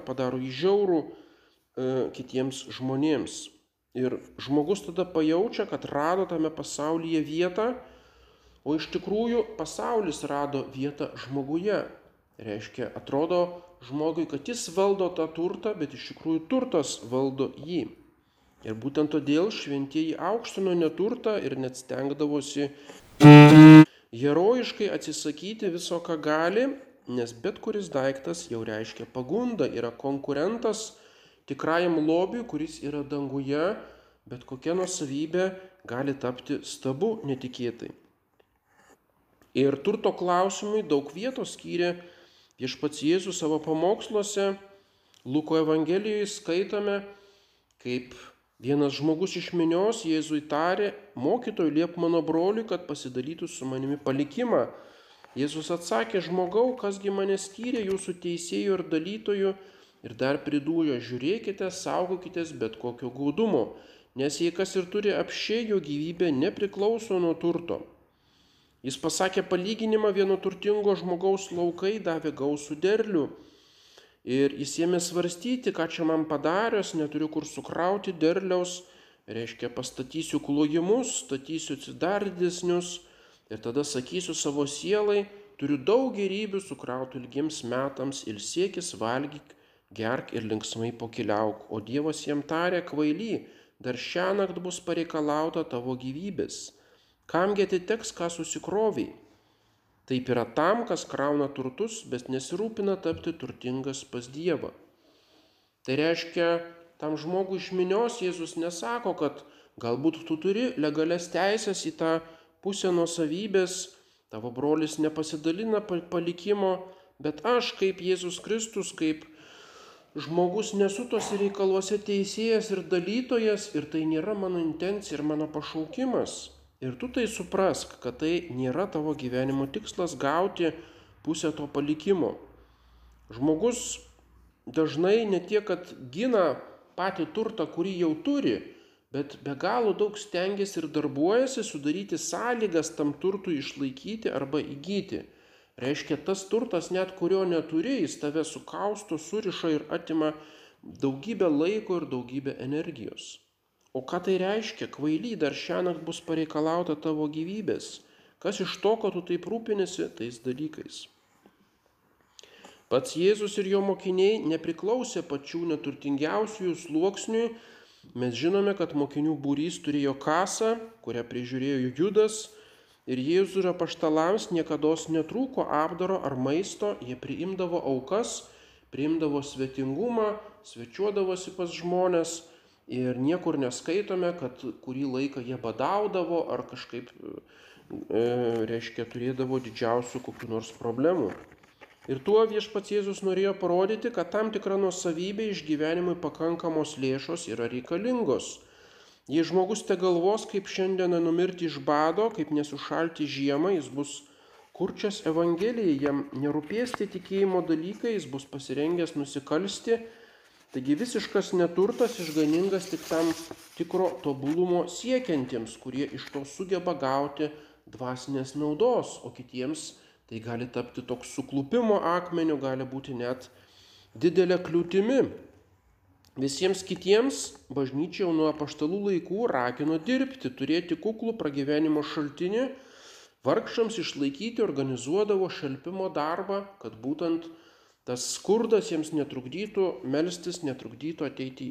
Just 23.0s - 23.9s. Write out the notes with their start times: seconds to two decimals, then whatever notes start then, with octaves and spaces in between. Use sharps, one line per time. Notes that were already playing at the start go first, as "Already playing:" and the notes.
23.22 D3
23.54 D#3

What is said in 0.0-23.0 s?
padaro jį žiaurų e, kitiems žmonėms. Ir žmogus tada pajaučia, kad rado tame pasaulyje vietą, O iš tikrųjų pasaulis rado vietą žmoguje. Reiškia, atrodo žmogui, kad jis valdo tą turtą, bet iš tikrųjų turtas valdo jį. Ir būtent todėl šventieji aukštino neturtą ir net stengdavosi